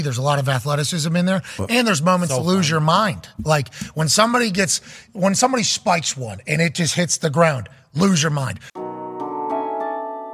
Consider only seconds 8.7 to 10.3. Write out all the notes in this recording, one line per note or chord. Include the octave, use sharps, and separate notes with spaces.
B2 D#3 F#3
D3
C#4 D#4 E5 G#5
D5 A5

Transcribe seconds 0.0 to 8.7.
There's a lot of athleticism in there, and there's moments so to lose your mind. Like when somebody gets when somebody spikes one and it just hits the ground. Lose your mind.